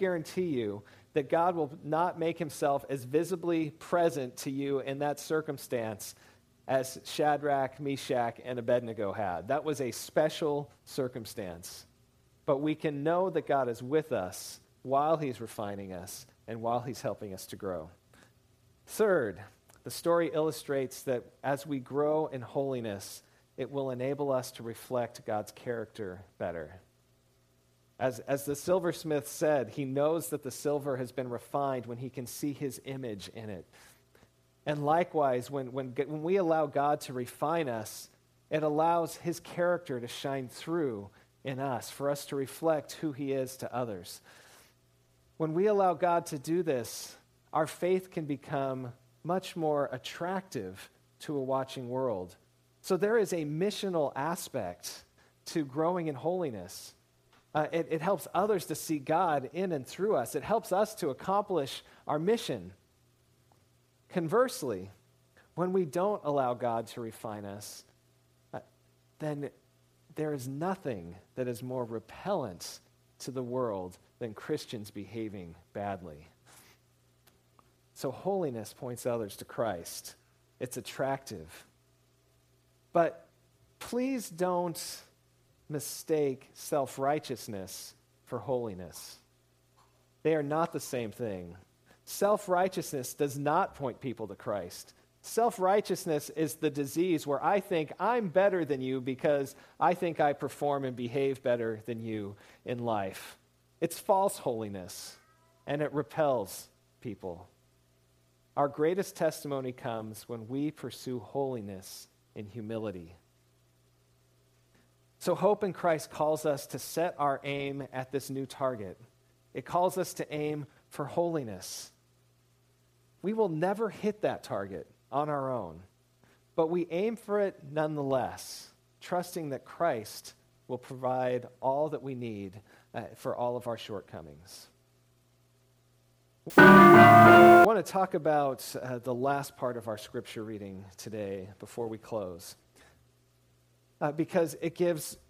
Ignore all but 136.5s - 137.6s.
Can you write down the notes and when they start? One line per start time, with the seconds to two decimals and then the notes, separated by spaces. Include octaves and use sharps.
136.58 D#3 G3 D4 F#4
136.78 F4
136.94 D2 A2 A3 F5
137.25 E4 F4 A4 C5 F5